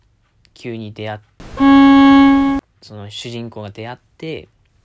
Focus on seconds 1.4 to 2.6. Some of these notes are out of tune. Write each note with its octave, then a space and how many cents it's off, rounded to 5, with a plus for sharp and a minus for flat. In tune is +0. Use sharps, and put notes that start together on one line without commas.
C#4 -10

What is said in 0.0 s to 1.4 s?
急に出会